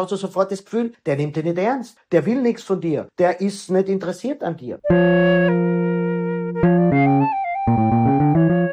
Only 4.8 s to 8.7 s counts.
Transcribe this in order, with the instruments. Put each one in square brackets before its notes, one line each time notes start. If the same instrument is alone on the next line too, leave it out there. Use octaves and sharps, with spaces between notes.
[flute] D5
[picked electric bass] F3 [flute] C#5
[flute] A#4
A#4
[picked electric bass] F3 [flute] C#5
[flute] D5
[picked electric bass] C#3 [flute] F5
[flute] G5
A5
G5
F5
G5
[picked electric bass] A#2
A2
A#2
C#3
D3
[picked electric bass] E3 [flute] C#5
[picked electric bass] F3